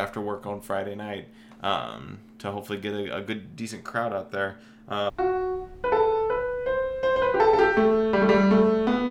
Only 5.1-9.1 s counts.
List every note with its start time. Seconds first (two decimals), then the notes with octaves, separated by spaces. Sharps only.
5.18 F#4
5.84 B4
5.92 A4
6.30 B4
6.66 C5
7.03 C5
7.16 C5
7.22 B4
7.34 G4
7.40 A4
7.53 A4
7.59 G4
7.77 A3
8.13 G3
8.22 A3
8.29 G3
8.51 A3
8.87 B3